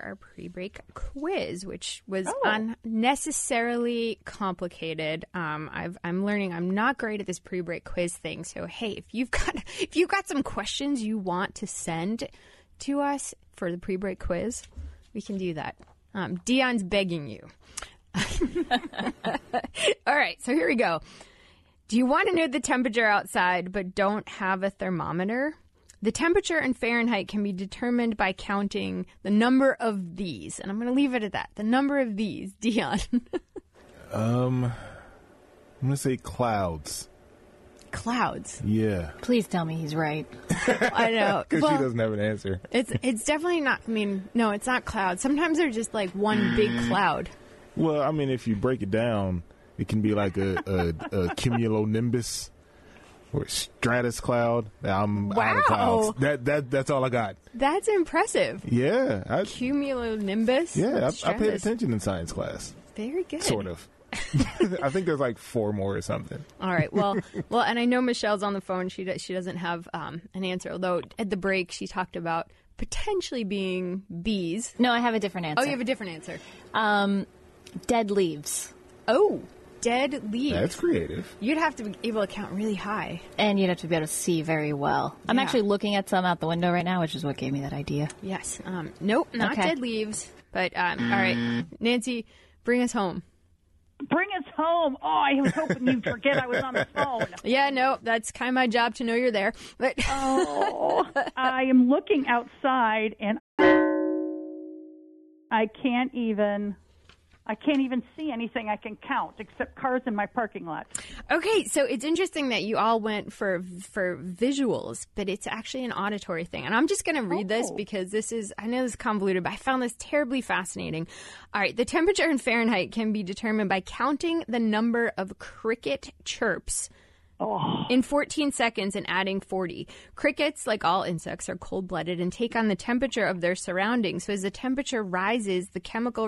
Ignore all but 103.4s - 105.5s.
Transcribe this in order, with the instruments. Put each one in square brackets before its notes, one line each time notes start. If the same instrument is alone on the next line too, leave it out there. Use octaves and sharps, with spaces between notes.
[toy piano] D#4 F#4 C#5 D#5 F5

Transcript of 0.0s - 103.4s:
our pre break quiz, which was oh. unnecessarily complicated. Um, i am learning I'm not great at this pre break quiz thing. So, hey, if you've got, if you've got some questions you want to send to us for the pre break quiz, we can do that. Um, Dion's begging you. All right, so here we go. Do you want to know the temperature outside but don't have a thermometer? The temperature in Fahrenheit can be determined by counting the number of these. And I'm going to leave it at that. The number of these, Dion. um, I'm going to say clouds. Clouds. Yeah. Please tell me he's right. I know. Because well, she doesn't have an answer. It's it's definitely not. I mean, no, it's not clouds. Sometimes they're just like one big cloud. Well, I mean, if you break it down, it can be like a, a, a cumulonimbus or stratus cloud. I'm wow. out of clouds. That that that's all I got. That's impressive. Yeah, I, cumulonimbus. Yeah, I, I, paid attention in science class. Very good. Sort of. I think there's like four more or something. All right. Well, well, and I know Michelle's on the phone. She does, she doesn't have um, an answer. Although at the break she talked about potentially being bees. No, I have a different answer. Oh, you have a different answer. Um, dead leaves. Oh, dead leaves. That's creative. You'd have to be able to count really high. And you'd have to be able to see very well. I'm actually looking at some out the window right now, which is what gave me that idea. Yes. Um, nope, not Okay. dead leaves. But um, all right, Nancy, bring us home. Bring us home. Oh, I was hoping you'd forget I was on the phone. Yeah, no, that's kind of my job to know you're there. But Oh, I am looking outside and